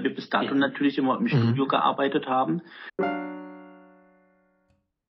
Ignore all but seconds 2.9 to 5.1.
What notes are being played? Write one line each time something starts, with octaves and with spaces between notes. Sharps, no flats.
F#3 D4 F5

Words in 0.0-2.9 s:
wir bis dato natürlich immer im Studio gearbeitet haben